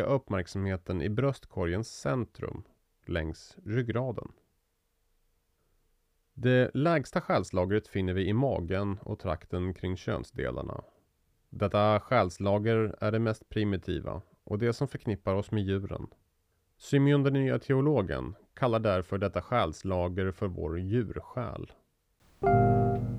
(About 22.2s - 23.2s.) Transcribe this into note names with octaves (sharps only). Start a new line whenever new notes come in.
G1 A#2 G4 F5